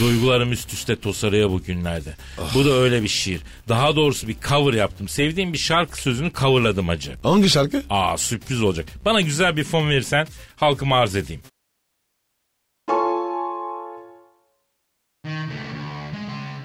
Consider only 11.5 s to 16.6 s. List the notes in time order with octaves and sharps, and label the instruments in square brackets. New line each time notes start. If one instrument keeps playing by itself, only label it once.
[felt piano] F4 A4 C#5 G#5 A5 C#6
[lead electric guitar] D#3
C#2 A3
D2
G#3
C#3 C6